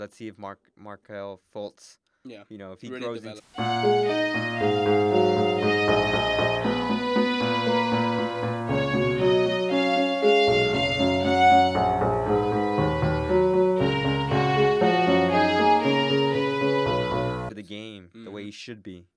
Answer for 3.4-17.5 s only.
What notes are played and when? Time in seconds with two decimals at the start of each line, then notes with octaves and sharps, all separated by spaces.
3.58 A#2 F#5
3.83 G#3
4.09 D#4 D#5
4.34 A#2
4.60 G#2 F5
4.86 G#2
5.11 F#3 F5
5.36 G#2
5.62 G#2 D#5
5.88 A#1
6.13 A#1
6.39 A#1
6.64 B3 B4
6.90 B3
7.16 B3
7.40 A#2
7.67 A#3
7.92 A#2
8.18 A#2
8.43 A#2
8.69 C#2 C#5
8.94 B2
9.19 F#3 D#5
9.46 F#3
9.71 C#4 F5
9.96 C#4
10.22 G#3 F5
10.47 B1
10.73 F#1 F5
10.99 F#2
11.24 F#2 F#5
11.50 F#2
11.75 A#1
12.01 A#1
12.26 G#2 B4
12.52 G#2
12.78 D#2
13.02 D#2
13.29 F#3
13.53 F#3
13.80 C#2 A#4
14.05 C#2
14.31 C#2 F#4
14.57 G#3
14.81 F3 F#4
15.07 F#2
15.33 D#4 G#4
15.59 A#3
15.83 C#3 A#4
16.10 C#3
16.35 C#3 B4
16.61 C#3
16.86 B1
17.11 B1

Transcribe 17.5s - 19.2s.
into the game mm-hmm. the way he mm-hmm. should be.